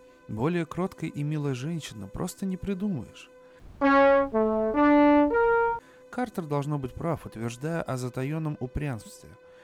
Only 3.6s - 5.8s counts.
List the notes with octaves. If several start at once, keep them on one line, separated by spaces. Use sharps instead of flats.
C#4
A3
D4
A#4